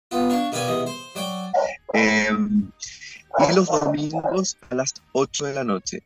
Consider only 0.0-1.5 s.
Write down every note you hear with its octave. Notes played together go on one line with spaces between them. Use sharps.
B3 F4
D4 F5 C#6
B2 A#3 G4 B4 D5 G#5
E2 C3 D#5
C5
F#3 D5 G5